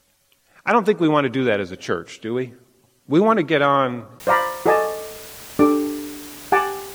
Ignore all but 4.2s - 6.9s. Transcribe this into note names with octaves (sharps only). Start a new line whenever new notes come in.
C5 D5 F5 A#5 B5
F#4 A4 D5 D#5 G#5 A5
D4 G4 A4 D6
G4 F#5 G#5 A5 D6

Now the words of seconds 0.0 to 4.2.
I don't think we want to do that as a church, do we? We want to get on